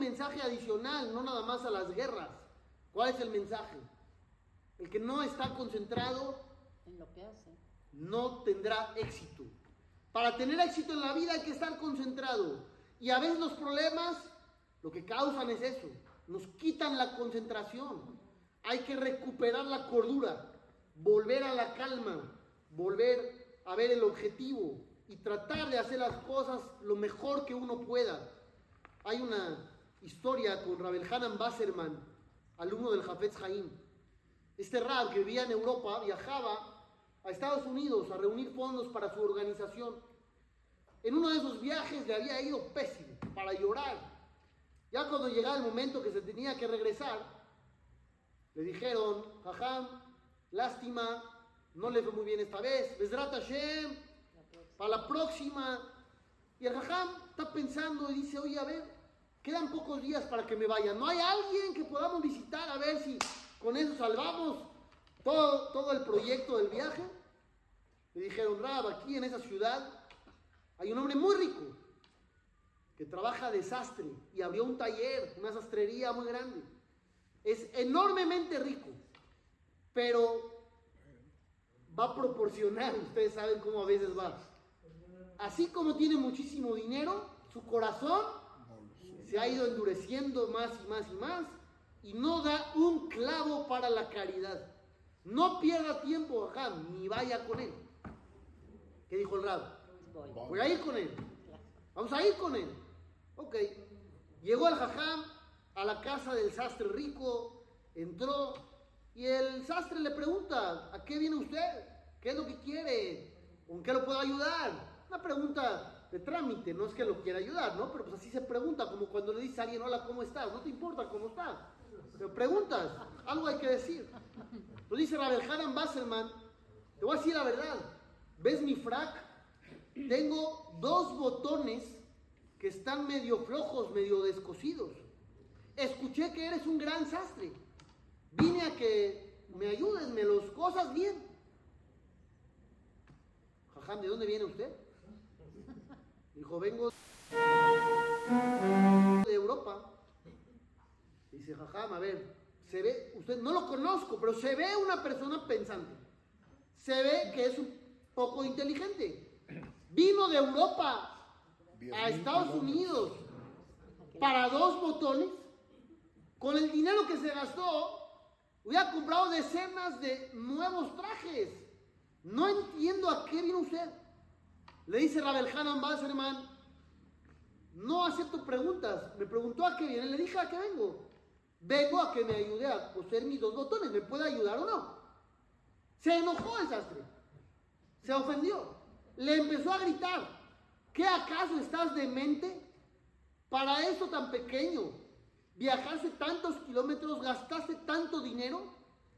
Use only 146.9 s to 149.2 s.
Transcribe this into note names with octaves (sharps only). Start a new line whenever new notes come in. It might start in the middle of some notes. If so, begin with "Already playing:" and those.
A#4
B3
G3